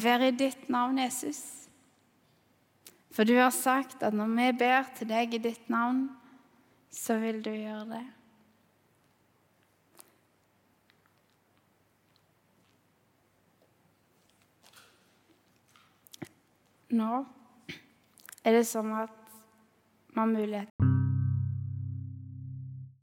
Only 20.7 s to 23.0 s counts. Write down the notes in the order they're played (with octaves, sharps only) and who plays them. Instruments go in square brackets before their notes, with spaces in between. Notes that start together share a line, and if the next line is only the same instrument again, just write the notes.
[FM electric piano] G2 C3